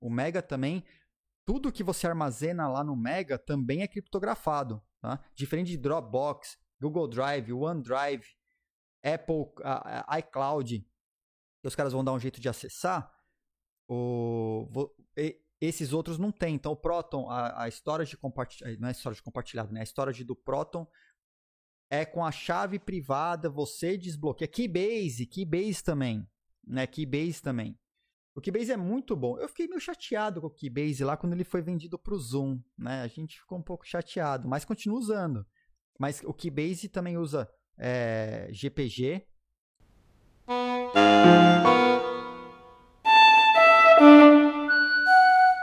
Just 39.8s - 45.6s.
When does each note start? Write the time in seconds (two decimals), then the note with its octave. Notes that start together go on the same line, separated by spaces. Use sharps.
40.49 B3
40.96 G#2 F5
41.24 F3
41.65 B3 A#4 C#6
43.07 A5
43.56 E5
44.00 D4
44.68 F#6
45.08 F#5